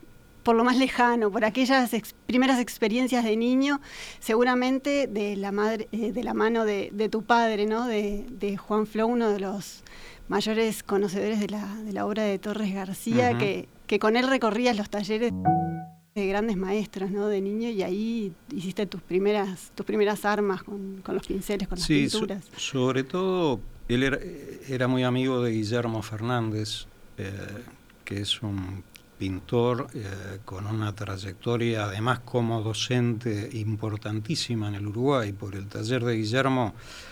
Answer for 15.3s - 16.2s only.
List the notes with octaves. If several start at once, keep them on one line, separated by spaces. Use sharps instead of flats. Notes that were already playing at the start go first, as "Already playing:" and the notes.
Already playing: F#2
E3 F#5